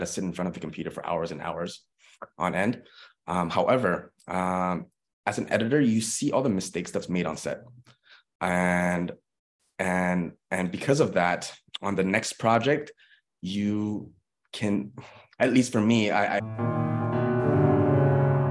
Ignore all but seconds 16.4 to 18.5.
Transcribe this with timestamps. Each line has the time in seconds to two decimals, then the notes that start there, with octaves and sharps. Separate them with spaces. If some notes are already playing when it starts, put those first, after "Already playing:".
Already playing: A2
16.58 A#2 D#3
17.00 A#2
17.13 B2
17.25 A#2
17.41 A2 D3
17.53 G2
17.63 G#2
17.83 C#3